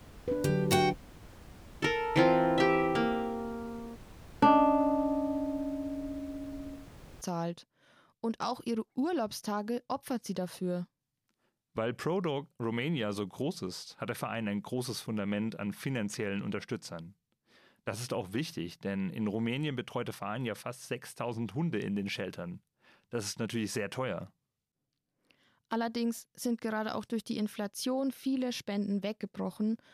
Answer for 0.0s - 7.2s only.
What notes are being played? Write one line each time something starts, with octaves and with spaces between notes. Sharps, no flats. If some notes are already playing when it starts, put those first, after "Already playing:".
D4 B4
D3 F#3 G4
F#4 F#5 G5
A4 A#4
E3 C4 F4
G4 E5
A#3
C#4 D4 D#5